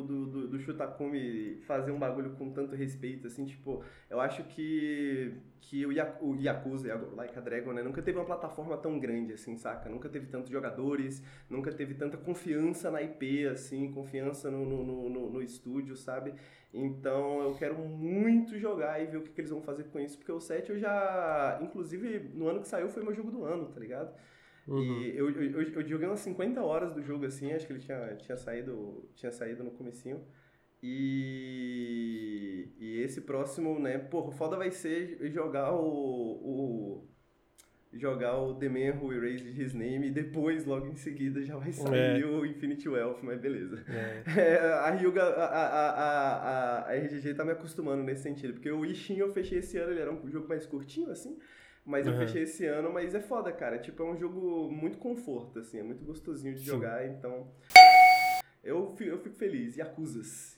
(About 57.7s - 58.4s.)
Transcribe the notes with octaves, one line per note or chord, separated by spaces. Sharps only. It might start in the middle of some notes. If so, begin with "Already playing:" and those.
F#5